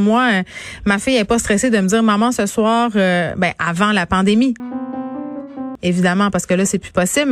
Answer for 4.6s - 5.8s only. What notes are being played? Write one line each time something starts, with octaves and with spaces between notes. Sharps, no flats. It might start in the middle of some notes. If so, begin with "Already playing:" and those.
Already playing: B3
C4
C4
D4
C#4
C4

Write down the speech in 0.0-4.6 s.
Moi, ma fille est pas stressée de me dire, maman, ce soir, ben avant la pandémie,